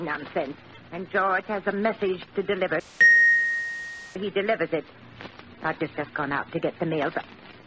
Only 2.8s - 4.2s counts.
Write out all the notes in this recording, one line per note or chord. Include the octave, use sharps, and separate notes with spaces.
A#6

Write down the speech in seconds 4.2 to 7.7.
He delivers it. Roger's just gone out to get the mail, but...